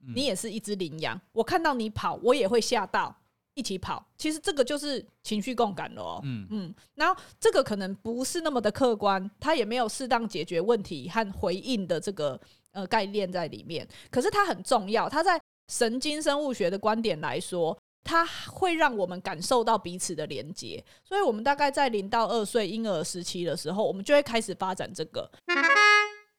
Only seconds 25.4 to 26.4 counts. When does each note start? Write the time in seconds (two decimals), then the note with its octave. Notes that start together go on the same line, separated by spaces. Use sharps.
25.49 F4
25.55 C#4
25.62 E4
25.69 C#5
25.75 G#4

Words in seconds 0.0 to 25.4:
你也是一只羚羊，我看到你跑，我也会吓到，一起跑。其实这个就是情绪共感了哦。嗯嗯，然后这个可能不是那么的客观，它也没有适当解决问题和回应的这个呃概念在里面。可是它很重要，它在神经生物学的观点来说。它会让我们感受到彼此的连接，所以我们大概在零到二岁婴儿时期的时候，我们就会开始发展这个。